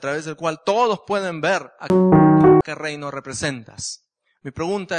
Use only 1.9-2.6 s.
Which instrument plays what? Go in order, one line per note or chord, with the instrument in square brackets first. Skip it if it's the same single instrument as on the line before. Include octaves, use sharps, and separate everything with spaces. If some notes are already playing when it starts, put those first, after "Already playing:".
Already playing: [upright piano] F#3
D#3
F#4